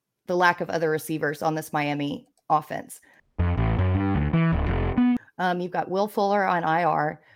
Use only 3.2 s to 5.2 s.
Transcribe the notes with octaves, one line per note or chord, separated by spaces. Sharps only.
F2
A1
F#2
G2
D2
E3
D1
F1
B3